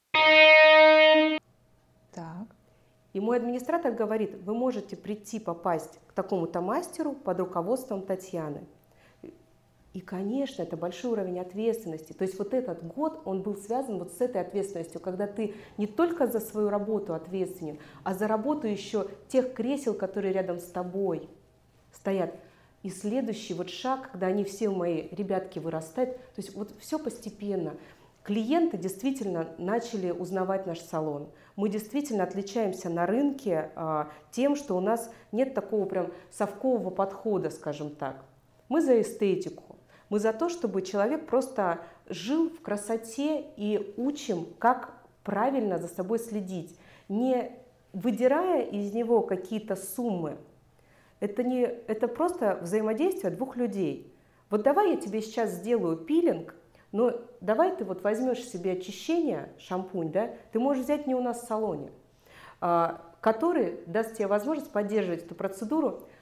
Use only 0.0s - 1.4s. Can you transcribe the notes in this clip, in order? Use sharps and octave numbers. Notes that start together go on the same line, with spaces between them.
D#4